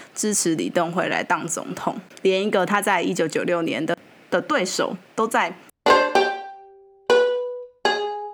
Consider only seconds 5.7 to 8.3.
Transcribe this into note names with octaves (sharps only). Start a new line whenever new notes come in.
D4 B4 C5
G4
B4
G#4